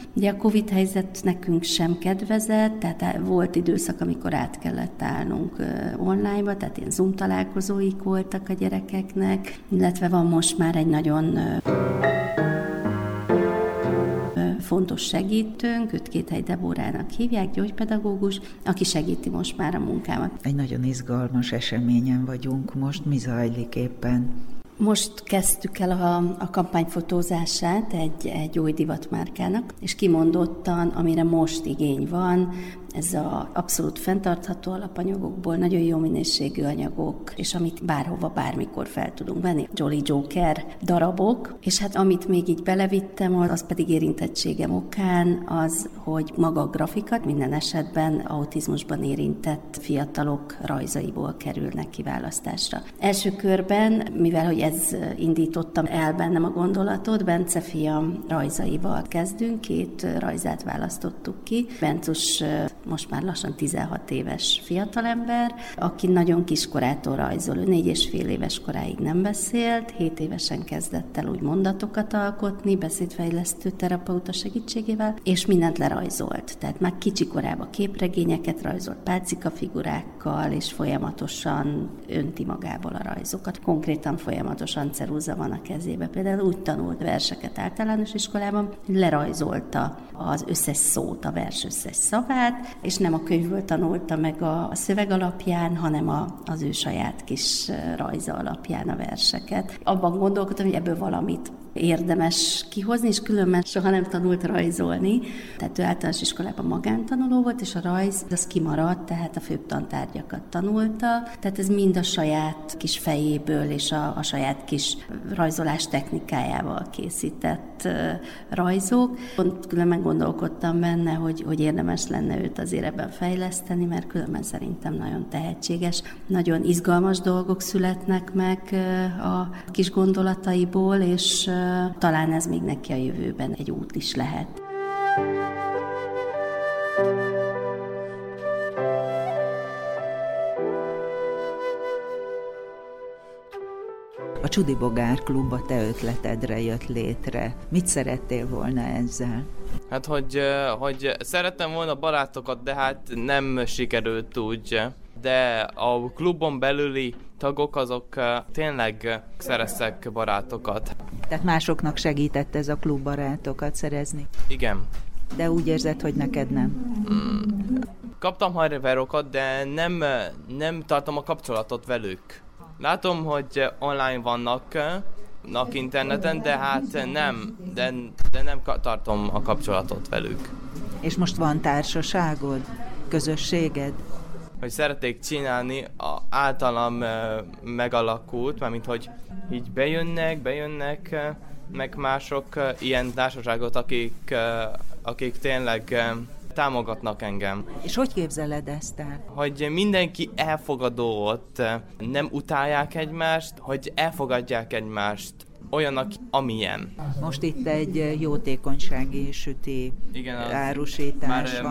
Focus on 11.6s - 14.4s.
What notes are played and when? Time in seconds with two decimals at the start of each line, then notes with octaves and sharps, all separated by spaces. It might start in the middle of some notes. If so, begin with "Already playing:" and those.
11.65 G1 C3 F#3 G3 D#4 C5
12.01 G#4 E5 A#6
12.37 D#3 F#3 G#3 G#6
12.85 G#2
13.29 F2 F3 G3 A3
13.83 G2 C3 F#3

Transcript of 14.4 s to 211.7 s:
fontos segítőnk, őt két hely Deborának hívják, gyógypedagógus, aki segíti most már a munkámat. Egy nagyon izgalmas eseményen vagyunk most, mi zajlik éppen? Most kezdtük el a, a kampányfotózását egy, egy új divatmárkának, és kimondottan, amire most igény van, ez a abszolút fenntartható alapanyagokból nagyon jó minőségű anyagok, és amit bárhova, bármikor fel tudunk venni. Jolly Joker darabok, és hát amit még így belevittem, az pedig érintettségem okán az, hogy maga a grafikat minden esetben autizmusban érintett fiatalok rajzaiból kerülnek kiválasztásra. Első körben, mivel hogy ez indítottam el bennem a gondolatot, Bence fiam rajzaival kezdünk, két rajzát választottuk ki. Bencus most már lassan 16 éves fiatalember, aki nagyon kiskorától rajzol. Ő négy és fél éves koráig nem beszélt, 7 évesen kezdett el úgy mondatokat alkotni, beszédfejlesztő terapeuta segítségével, és mindent lerajzolt. Tehát már kicsi korában képregényeket rajzolt pálcika figurákkal, és folyamatosan önti magából a rajzokat. Konkrétan folyamatosan ceruza van a kezébe. Például úgy tanult verseket általános iskolában, lerajzolta az összes szót, a vers összes szavát, és nem a könyvből tanulta meg a, szöveg alapján, hanem a, az ő saját kis rajza alapján a verseket. Abban gondolkodtam, hogy ebből valamit érdemes kihozni, és különben soha nem tanult rajzolni. Tehát ő általános iskolában magántanuló volt, és a rajz az kimaradt, tehát a főbb tantárgyakat tanulta. Tehát ez mind a saját kis fejéből és a, a saját kis rajzolás technikájával készített rajzok. Pont különben gondolkodtam benne, hogy, hogy érdemes lenne őt azért ebben fejleszteni, mert különben szerintem nagyon tehetséges, nagyon izgalmas dolgok születnek meg a kis gondolataiból, és talán ez még neki a jövőben egy út is lehet. A Csudi Bogár Klub a te ötletedre jött létre. Mit szerettél volna ezzel? Hát, hogy, hogy szerettem volna barátokat, de hát nem sikerült úgy. De a klubon belüli tagok azok tényleg szereztek barátokat. Tehát másoknak segített ez a klub barátokat szerezni? Igen. De úgy érzed, hogy neked nem? Mm. Kaptam hajreverokat, de nem, nem tartom a kapcsolatot velük. Látom, hogy online vannak, nak interneten, de hát nem, de, de nem tartom a kapcsolatot velük. És most van társaságod? Közösséged? Hogy szeretnék csinálni, a általam megalakult, mármint hogy így bejönnek, bejönnek, meg mások ilyen társaságot, akik, akik tényleg támogatnak engem. És hogy képzeled ezt el? Hogy mindenki elfogadó ott, nem utálják egymást, hogy elfogadják egymást olyanak, amilyen. Most itt egy jótékonysági süti Igen, árusítás már, van.